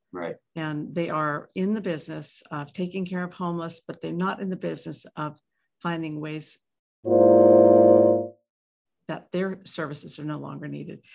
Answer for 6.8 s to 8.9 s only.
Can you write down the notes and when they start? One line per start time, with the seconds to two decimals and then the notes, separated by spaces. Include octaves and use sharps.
7.07 G#2 A#3 E4 F4 C5 D5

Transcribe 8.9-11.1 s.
that their services are no longer needed.